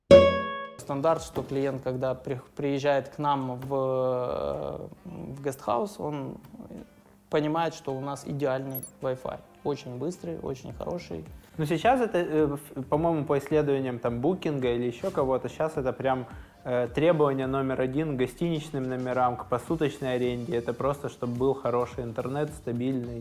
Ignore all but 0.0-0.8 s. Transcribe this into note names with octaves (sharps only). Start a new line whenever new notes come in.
C#5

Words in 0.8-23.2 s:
стандарт, что клиент, когда при- приезжает к нам в, э, в гестхаус, он понимает, что у нас идеальный Wi-Fi. Очень быстрый, очень хороший. Но сейчас это, э, по-моему, по исследованиям там букинга или еще кого-то, сейчас это прям э, требование номер один к гостиничным номерам, к посуточной аренде. Это просто, чтобы был хороший интернет, стабильный